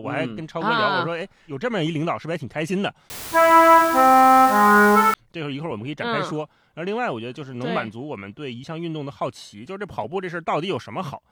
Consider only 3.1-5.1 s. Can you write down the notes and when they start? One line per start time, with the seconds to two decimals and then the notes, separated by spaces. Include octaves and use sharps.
3.34 E4
3.94 C4
4.49 G#3
4.95 A4